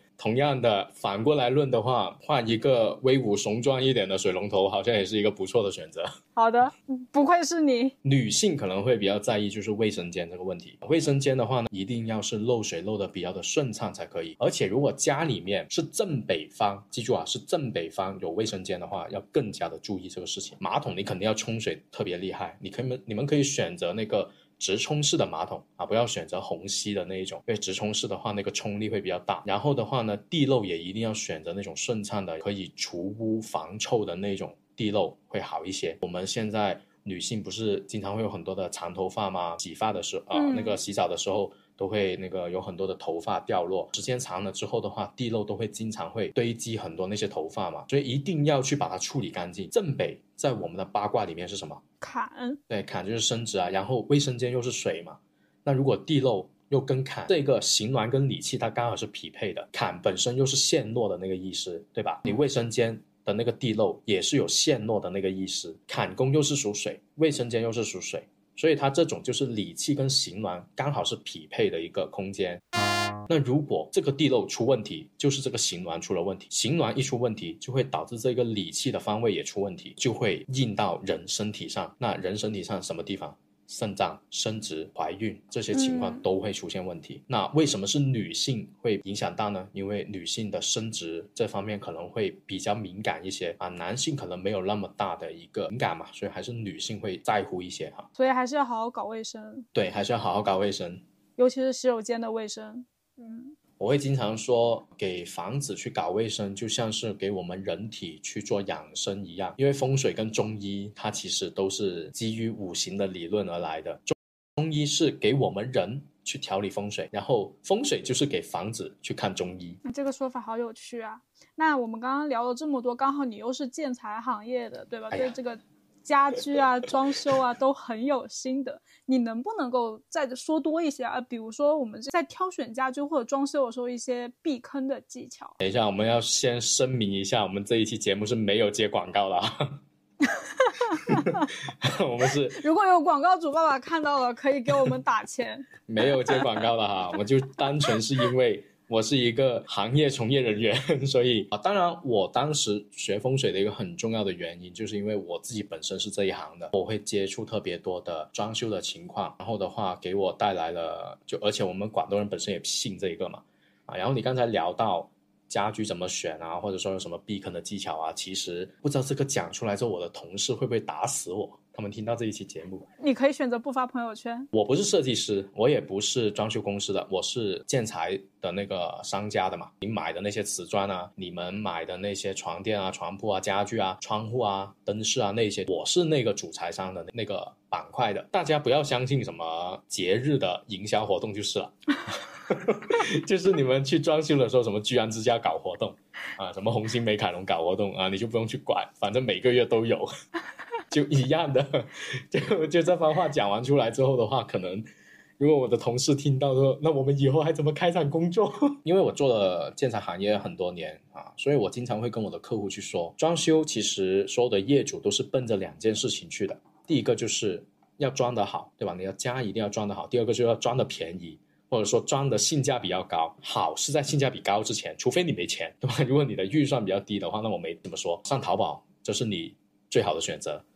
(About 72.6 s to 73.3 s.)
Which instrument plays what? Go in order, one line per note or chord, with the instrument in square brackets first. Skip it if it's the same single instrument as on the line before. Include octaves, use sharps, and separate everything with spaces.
[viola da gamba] G#2 [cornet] F4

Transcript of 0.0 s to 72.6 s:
同样的，反过来论的话，换一个威武雄壮一点的水龙头，好像也是一个不错的选择。好的，不愧是你。女性可能会比较在意就是卫生间这个问题。卫生间的话呢，一定要是漏水漏的比较的顺畅才可以。而且如果家里面是正北方，记住啊，是正北方有卫生间的话，要更加的注意这个事情。马桶你肯定要冲水特别厉害，你可以你们可以选择那个。直冲式的马桶啊，不要选择虹吸的那一种，因为直冲式的话，那个冲力会比较大。然后的话呢，地漏也一定要选择那种顺畅的，可以除污防臭的那种地漏会好一些。我们现在女性不是经常会有很多的长头发吗？洗发的时候啊，那个洗澡的时候。都会那个有很多的头发掉落，时间长了之后的话，地漏都会经常会堆积很多那些头发嘛，所以一定要去把它处理干净。正北在我们的八卦里面是什么？坎。对，坎就是生殖啊，然后卫生间又是水嘛，那如果地漏又跟坎这个形峦跟理气它刚好是匹配的，坎本身又是陷落的那个意思，对吧？你卫生间的那个地漏也是有陷落的那个意思，坎宫又是属水，卫生间又是属水。所以它这种就是理气跟形峦刚好是匹配的一个空间。